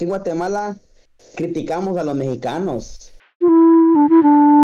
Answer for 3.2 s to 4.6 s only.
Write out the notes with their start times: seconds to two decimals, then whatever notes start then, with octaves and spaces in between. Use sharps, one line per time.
3.41 F4
3.49 E4
3.96 D4
4.09 E4
4.23 D4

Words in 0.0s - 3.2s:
en Guatemala criticamos a los mexicanos,